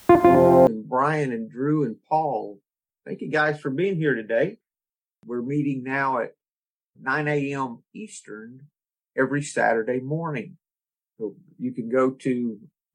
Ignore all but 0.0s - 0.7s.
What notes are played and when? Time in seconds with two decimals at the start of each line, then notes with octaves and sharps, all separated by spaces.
0.09 F4
0.25 F2 C3 F3 C4 F4